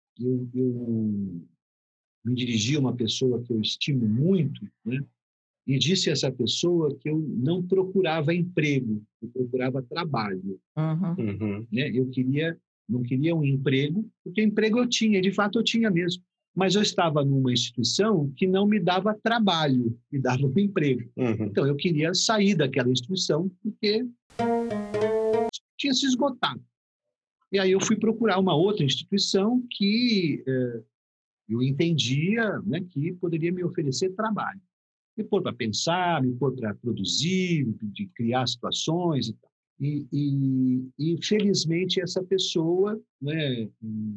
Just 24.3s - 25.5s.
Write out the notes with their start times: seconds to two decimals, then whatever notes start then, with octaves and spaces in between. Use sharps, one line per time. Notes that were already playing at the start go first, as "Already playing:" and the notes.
24.39 A#3
24.71 G#3
24.94 G#3
25.01 A3
25.33 A#3